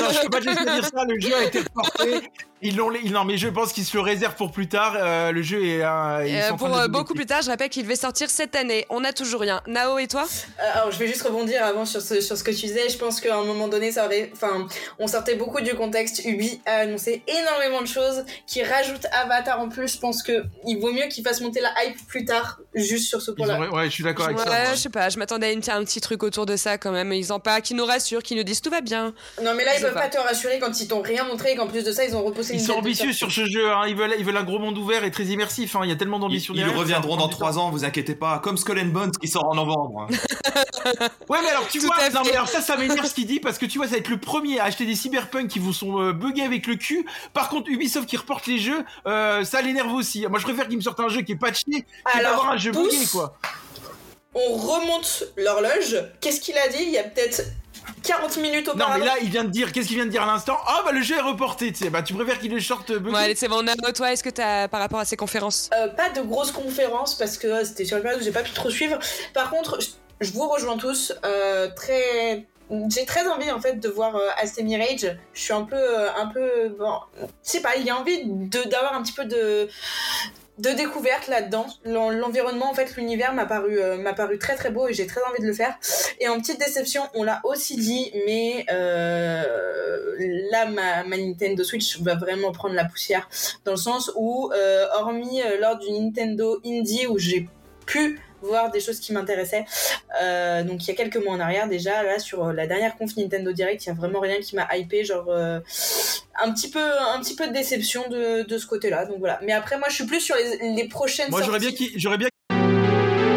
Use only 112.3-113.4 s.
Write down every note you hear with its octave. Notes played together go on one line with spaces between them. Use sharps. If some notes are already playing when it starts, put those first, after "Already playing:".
A2 F#3 B3 G4
G#4
A4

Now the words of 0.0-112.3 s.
Non, je peux pas te laisser dire ça. Le jeu a été Ils l'ont, ils- non, mais je pense qu'ils se le réservent pour plus tard. euh, le jeu est, euh, ils Euh, pour euh, beaucoup plus tard, je rappelle qu'il devait sortir cette année. On n'a toujours rien. Nao et toi? Euh, alors, je vais juste rebondir avant sur ce, sur ce que tu disais. Je pense qu'à un moment donné, ça aurait, enfin, on sortait beaucoup du contexte. Ubi a annoncé énormément de choses qui rajoutent Avatar en plus. Je pense que il vaut mieux qu'ils fassent monter la hype plus tard, juste sur ce Ils point-là. ont- ouais, je suis d'accord avec Ouais, ça. moi. je sais pas, je m'attendais à une- un petit truc autour de ça quand même. Ils en parlent, qui nous rassurent, qui nous disent tout va bien. Non, mais là, Je ils sais peuvent pas. pas te rassurer quand ils t'ont rien montré et qu'en plus de ça, ils ont repoussé Ils une sont ambitieux sur ce jeu. Hein. Ils veulent, ils veulent un gros monde ouvert et très immersif. Hein. Il y a tellement Ils, d'ambition. ils derrière, reviendront dans 3 ans, vous inquiétez pas. Comme Skull and Bones qui sort en novembre. Ouais, mais alors tu Tout vois, non, mais alors ça, ça m'énerve ce qu'il dit parce que tu vois, ça va être le premier à acheter des cyberpunk qui vous sont euh, buggés avec le cul. Par contre, Ubisoft qui reporte les jeux, euh, ça l'énerve aussi. Moi, je préfère qu'ils me sortent un jeu qui est patché d'avoir un jeu buggé, quoi. On remonte l'horloge. Qu'est-ce qu'il a dit? Il y a peut-être 40 minutes Non, auparavant. mais là, il vient de dire, qu'est-ce qu'il vient de dire à l'instant? Ah, bah le jeu est reporté, tu sais. Bah, tu préfères qu'il le sorte buggé Bon, allez, c'est bon. Nao, toi, est-ce que t'as, par rapport à ces conférences? Euh, pas de grosses conférences parce que euh, c'était sur une période où j'ai pas pu trop suivre. Par contre, je, vous rejoins tous. euh, très, j'ai très envie en fait de voir euh, AC Mirage. Je suis un peu, euh, un peu, bon, je sais pas. Il y a envie de d'avoir un petit peu de de découverte là-dedans. L'en- L'environnement, en fait, l'univers m'a paru, euh, m'a paru très très beau et j'ai très envie de le faire. Et en petite déception, on l'a aussi dit, mais euh, là, ma, ma Nintendo Switch va vraiment prendre la poussière dans le sens où, euh, hormis euh, lors du Nintendo Indie où j'ai pu voir des choses qui m'intéressaient, euh, donc il y a quelques mois en arrière déjà, là sur euh, la dernière conf Nintendo Direct, il y a vraiment rien qui m'a hypé, genre euh, un petit peu, un petit peu de déception de, de ce côté-là. Donc voilà. Mais après, moi, je suis plus sur les, les prochaines Moi, j'aurais bien, j'aurais bien